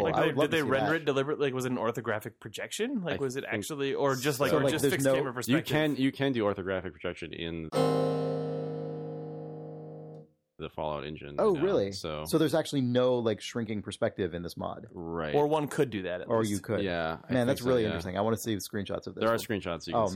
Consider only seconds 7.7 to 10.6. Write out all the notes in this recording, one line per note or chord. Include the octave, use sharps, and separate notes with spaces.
D#2 G#2 G3 C4 C6